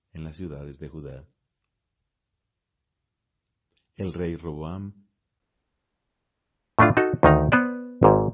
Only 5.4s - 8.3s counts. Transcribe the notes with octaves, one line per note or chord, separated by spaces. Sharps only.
A2 A3 D4 F4
D#4 F#4 A4
D2 D#3 D#4 A#5
B3 B4 C5 D5
G#1 G#2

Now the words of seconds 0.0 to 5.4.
en las ciudades de Judá. El rey Roboam